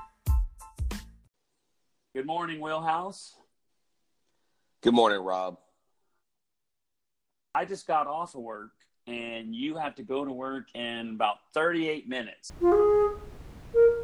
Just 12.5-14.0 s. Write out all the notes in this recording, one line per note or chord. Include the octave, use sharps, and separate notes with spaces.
F4
G#4
A#4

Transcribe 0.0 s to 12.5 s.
Good morning, Wheelhouse. Good morning, Rob. I just got off of work and you have to go to work in about 38 minutes.